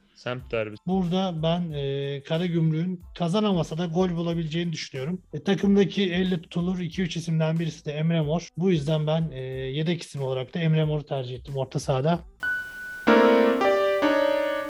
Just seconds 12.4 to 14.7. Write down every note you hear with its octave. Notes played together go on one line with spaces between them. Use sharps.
F#6
A3 A#3 C4 D4 E4 A#4
G4 D5
D4 D#4 C#5